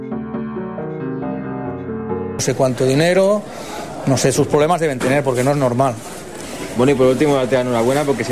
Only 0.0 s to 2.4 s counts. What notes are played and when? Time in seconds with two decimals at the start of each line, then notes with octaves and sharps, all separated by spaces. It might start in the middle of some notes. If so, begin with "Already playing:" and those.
Already playing: C3 A3
0.12 D2
0.34 D2
0.56 F#3
0.78 D#3
1.00 C3
1.22 C2
1.44 C3
1.65 F#2
1.88 A3
2.09 F#2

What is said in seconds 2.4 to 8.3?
sé cuánto dinero. No sé, sus problemas deben tener porque no es normal. Bueno, y por último, te da enhorabuena porque si